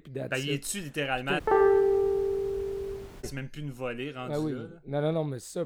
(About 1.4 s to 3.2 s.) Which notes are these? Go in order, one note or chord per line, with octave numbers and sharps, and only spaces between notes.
G4 A4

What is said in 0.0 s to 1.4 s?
Puis ben, il est tu littéralement.